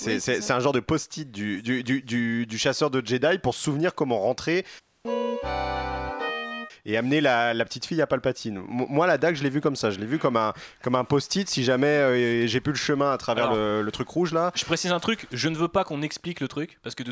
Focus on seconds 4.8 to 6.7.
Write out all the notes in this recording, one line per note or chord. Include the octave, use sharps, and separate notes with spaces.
A#3 B4 C#5
C2 C4 D4 G4 B4 D5 F#5
A#3 D#5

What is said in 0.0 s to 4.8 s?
un genre de post-it du, du, du, du, du chasseur de Jedi pour se souvenir comment rentrer